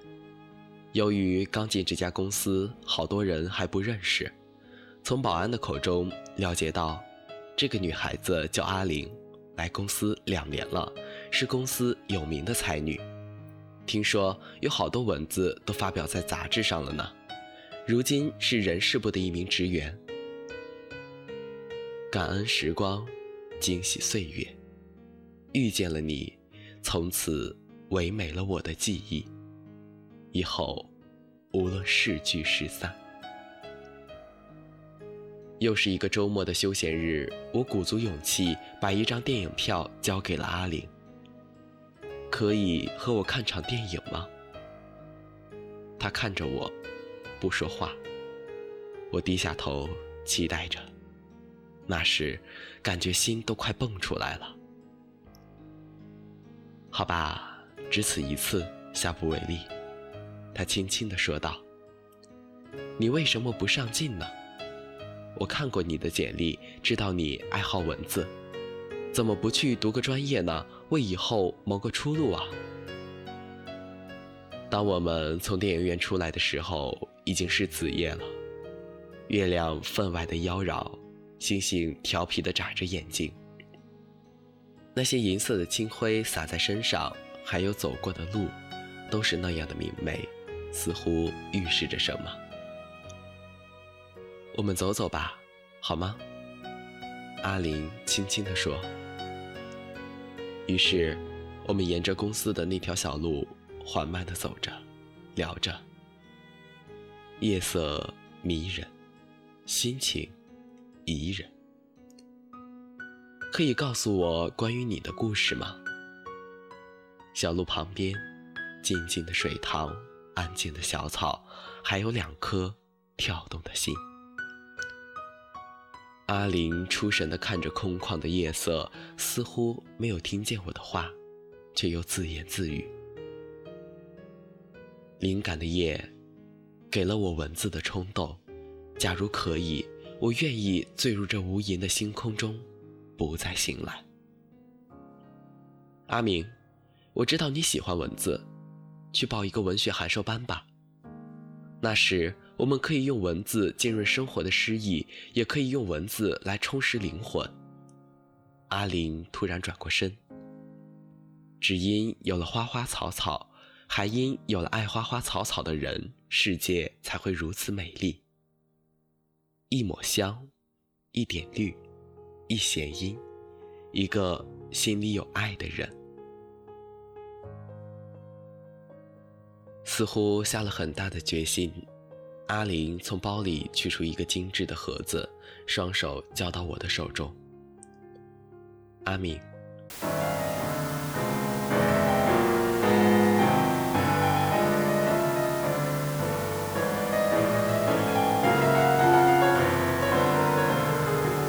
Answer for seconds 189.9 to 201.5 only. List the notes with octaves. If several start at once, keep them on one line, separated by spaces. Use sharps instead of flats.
G#1 F#2 D#3 G3 E5
F5
D#5
F1 D#2 D3
C#2 B2 G#3 C4
F#1 E2 C3 D#3 G#3 D5
E5
G5
A#1 A#2 F#3 A#3
G#2 F3 G#3 B3
F2 C3 D#3 F#3 G5
G1 G2 D3 G#5
G#5
G5
G#5
G2 D3 F3 G#3 D#5
D5
D#5
D#5
D#2 C#3 F3 E5
D#5
D2 D3 G3 C4 D5
G1 G2 E3 A3
G#1 G#2 E3 G3 C#5
D5
D#5
A#1 A2 E3 G#3 D5
D#5
E5
G#2 E3 A3 C#4 G#5
G#5
G5
C#2 C#3 F#3 A#3 F5
E5
F#5
F5
F2 C#3 F3 F#5
F#5
F5
C#5
F#1 F2 C3 E3
C#5
F2 D3 G3 B3 C5
A#4
B4
C#5
E1 D#2 D3 G3 A#3 C5
A4
G#4
D3 F#3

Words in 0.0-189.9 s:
由于刚进这家公司，好多人还不认识。从保安的口中了解到，这个女孩子叫阿玲，来公司两年了，是公司有名的才女。听说有好多文字都发表在杂志上了呢。如今是人事部的一名职员。感恩时光，惊喜岁月，遇见了你，从此唯美了我的记忆。以后，无论是聚是散，又是一个周末的休闲日。我鼓足勇气，把一张电影票交给了阿玲。可以和我看场电影吗？他看着我，不说话。我低下头，期待着。那时，感觉心都快蹦出来了。好吧，只此一次，下不为例。他轻轻地说道：“你为什么不上进呢？我看过你的简历，知道你爱好文字，怎么不去读个专业呢？为以后谋个出路啊！”当我们从电影院出来的时候，已经是子夜了，月亮分外的妖娆，星星调皮地眨着眼睛。那些银色的清辉洒在身上，还有走过的路，都是那样的明媚。似乎预示着什么。我们走走吧，好吗？阿林轻轻地说。于是，我们沿着公司的那条小路缓慢地走着，聊着。夜色迷人，心情宜人。可以告诉我关于你的故事吗？小路旁边，静静的水塘。安静的小草，还有两颗跳动的心。阿玲出神地看着空旷的夜色，似乎没有听见我的话，却又自言自语：“灵感的夜，给了我文字的冲动。假如可以，我愿意坠入这无垠的星空中，不再醒来。”阿明，我知道你喜欢文字。去报一个文学函授班吧。那时，我们可以用文字浸润生活的诗意，也可以用文字来充实灵魂。阿林突然转过身，只因有了花花草草，还因有了爱花花草草的人，世界才会如此美丽。一抹香，一点绿，一弦音，一个心里有爱的人。似乎下了很大的决心，阿玲从包里取出一个精致的盒子，双手交到我的手中。阿明，